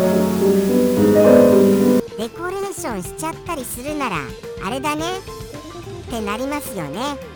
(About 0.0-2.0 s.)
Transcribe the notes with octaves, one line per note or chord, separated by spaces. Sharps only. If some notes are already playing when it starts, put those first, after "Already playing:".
Already playing: F#2 F#3 A3 C#5 D#5
F#3
G3
B3
G#2
D#5
B3 C5 D5
G3
B3